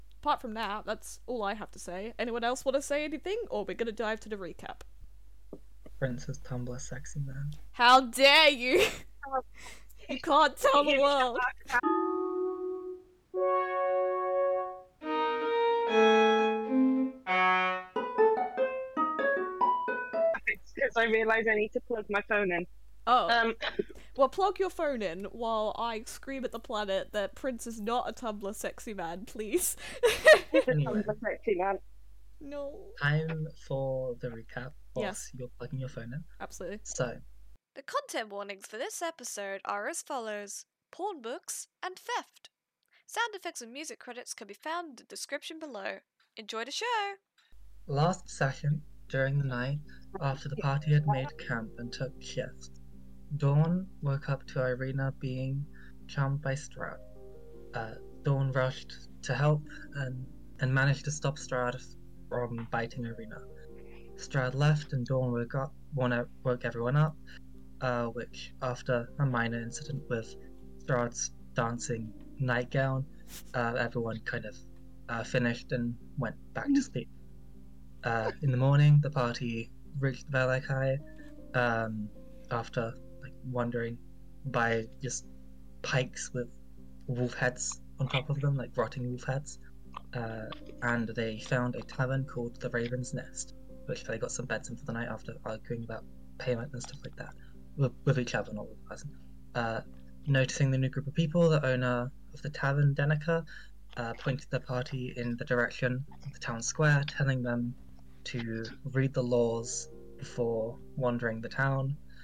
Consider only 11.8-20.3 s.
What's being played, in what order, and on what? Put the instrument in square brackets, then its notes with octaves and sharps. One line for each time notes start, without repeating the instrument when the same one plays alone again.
[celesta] D#4 E4 D#6 [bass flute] F#4
[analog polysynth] F#4 C#5
[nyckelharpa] D#4 A#4
A#4
A3 G#5
C4
[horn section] F#3
[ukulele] B4
A4
F#5
C5
D#4
C#5
F#4
B5
B4
E5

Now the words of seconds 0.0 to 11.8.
Apart from that, that's all I have to say. Anyone else want to say anything, or we're gonna dive to the recap? Princess Tumblr Sexy Man. How dare you! you can't tell the world.